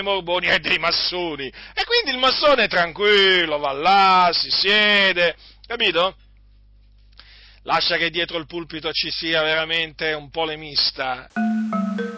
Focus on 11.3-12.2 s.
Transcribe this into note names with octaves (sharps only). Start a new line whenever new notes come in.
A3
G3
A#4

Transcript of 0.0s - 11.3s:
Morboni e dei massoni. E quindi il massone è tranquillo, va là, si siede, capito? Lascia che dietro il pulpito ci sia veramente un polemista,